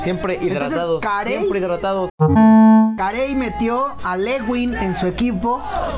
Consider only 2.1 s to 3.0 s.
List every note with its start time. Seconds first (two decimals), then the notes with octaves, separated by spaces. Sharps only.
2.21 D#3
2.28 F#2
2.35 A3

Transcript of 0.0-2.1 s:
Siempre hidratados. Entonces, Carey, siempre hidratados.